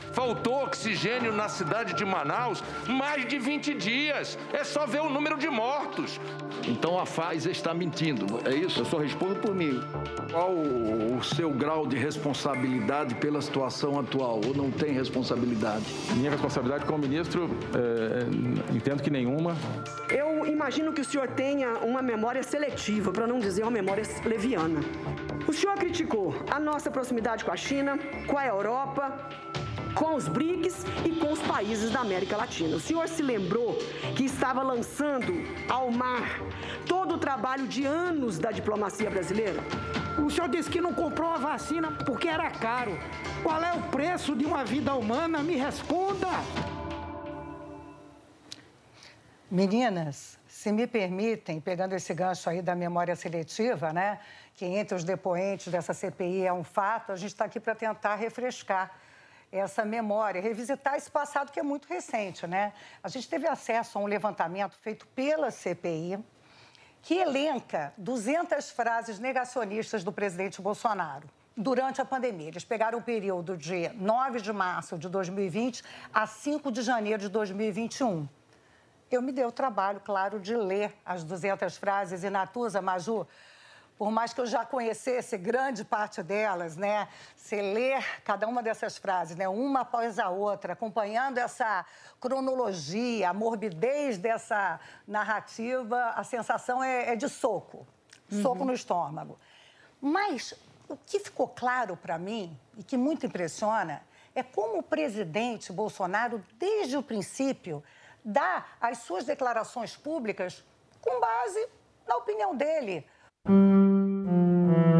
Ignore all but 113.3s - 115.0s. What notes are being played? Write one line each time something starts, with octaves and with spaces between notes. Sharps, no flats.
G3
F3
E3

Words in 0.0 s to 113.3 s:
faltou oxigênio na cidade de Manaus mais de 20 dias. É só ver o número de mortos. Então a Pfizer está mentindo, é isso? Eu só respondo por mim. Qual o seu grau de responsabilidade pela situação atual? Ou não tem responsabilidade? Minha responsabilidade como ministro, é, entendo que nenhuma. Eu imagino que o senhor tenha uma memória seletiva, para não dizer uma memória leviana. O senhor criticou a nossa proximidade com a China, com a Europa, com os BRICS e com os países da América Latina. O senhor se lembrou que estava lançando ao mar todo o trabalho de anos da diplomacia brasileira? O senhor disse que não comprou a vacina porque era caro. Qual é o preço de uma vida humana? Me responda! Meninas, se me permitem, pegando esse gancho aí da memória seletiva, né, que entre os depoentes dessa CPI é um fato, a gente está aqui para tentar refrescar essa memória, revisitar esse passado que é muito recente, né? A gente teve acesso a um levantamento feito pela CPI que elenca 200 frases negacionistas do presidente Bolsonaro durante a pandemia. Eles pegaram o período de 9 de março de 2020 a 5 de janeiro de 2021 eu me dei o trabalho, claro, de ler as 200 frases. E Natuza, Maju, por mais que eu já conhecesse grande parte delas, né? Você ler cada uma dessas frases, né? Uma após a outra, acompanhando essa cronologia, a morbidez dessa narrativa, a sensação é, é de soco, soco uhum. no estômago. Mas o que ficou claro para mim e que muito impressiona é como o presidente Bolsonaro, desde o princípio, dá as suas declarações públicas com base na opinião dele